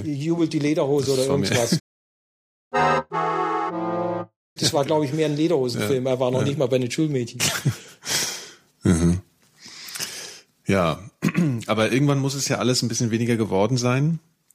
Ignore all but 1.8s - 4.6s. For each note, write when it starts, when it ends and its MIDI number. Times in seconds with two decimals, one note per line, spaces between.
2.74 2.98 39
2.74 2.98 59
2.74 2.98 68
2.74 2.98 72
2.74 2.98 82
2.74 2.98 88
3.13 3.69 52
3.13 3.69 66
3.13 3.69 68
3.13 3.69 69
3.69 4.21 45
3.69 4.21 53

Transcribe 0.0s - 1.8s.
Jubelt die Lederhose oder irgendwas.